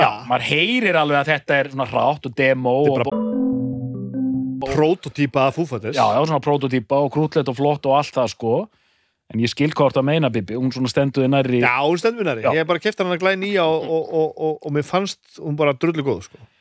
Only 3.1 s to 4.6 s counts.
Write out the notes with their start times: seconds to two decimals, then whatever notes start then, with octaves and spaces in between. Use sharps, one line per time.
3.12 A3 B4 D5
3.32 C4
3.52 B2
3.73 B2
3.94 G3
4.14 C4
4.34 C3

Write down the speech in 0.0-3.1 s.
Já, maður heyrir alveg að þetta er svona hrátt og demo Þetta er og, bara